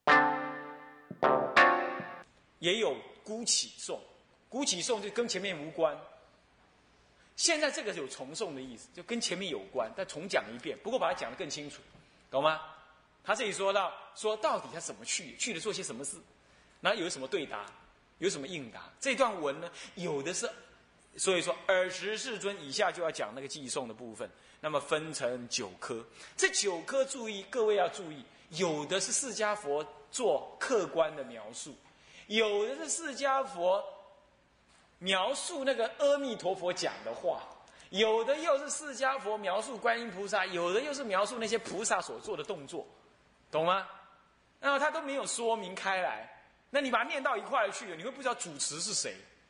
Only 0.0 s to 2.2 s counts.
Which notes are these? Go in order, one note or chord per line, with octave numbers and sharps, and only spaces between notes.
D3 C4 D4
D2 C3
C4 D4 F4 F#4 C#5